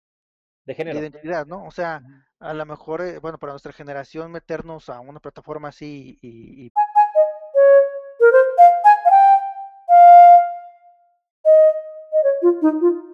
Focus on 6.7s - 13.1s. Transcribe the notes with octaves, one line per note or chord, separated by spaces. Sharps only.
G#5
G#5
D#5
C#5
A#4
C5
F5
G#5
F5
G5
F5
D#5
D#5
C#5
F4
D#4
F4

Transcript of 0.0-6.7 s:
de de género. identidad, ¿no? O sea, a lo mejor, eh, bueno, para nuestra generación meternos a una plataforma así y, y